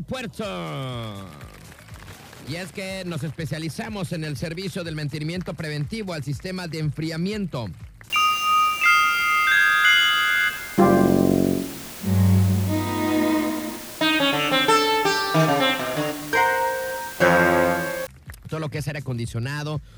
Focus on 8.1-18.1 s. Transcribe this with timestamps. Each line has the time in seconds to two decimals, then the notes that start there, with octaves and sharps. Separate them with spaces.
8.13 D#6 D7 F7
8.81 F6 C7 E7
9.47 G6 G#6
9.84 F#6 C7 F#7
10.78 F#1 G3 F4 G4
12.02 G2 F#3 G#3
12.69 A3 B3 D#4 F4
14.01 D#4
14.20 C#4
14.33 D3
14.51 C4
14.68 A4
15.05 G4
15.34 D#3
15.48 C#3
15.60 C4
15.79 B2
15.97 D3
16.33 A#4 C5 F#5 A#5 G6
17.20 F2 E3 F3 C5 C#5 G6